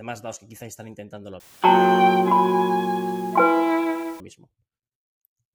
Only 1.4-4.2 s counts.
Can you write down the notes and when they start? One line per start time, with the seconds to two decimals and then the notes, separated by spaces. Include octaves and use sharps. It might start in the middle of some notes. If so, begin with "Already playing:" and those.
1.64 A#2 F#3 G5 A5 A#5
2.27 F#4 G#5 B5
3.35 E4 B4 G#5 C6